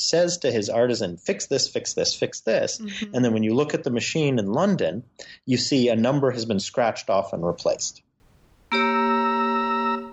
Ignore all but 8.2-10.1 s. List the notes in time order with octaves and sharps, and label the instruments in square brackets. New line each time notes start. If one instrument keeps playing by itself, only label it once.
[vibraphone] A#3 G4 C#5 [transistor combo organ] A#5 E6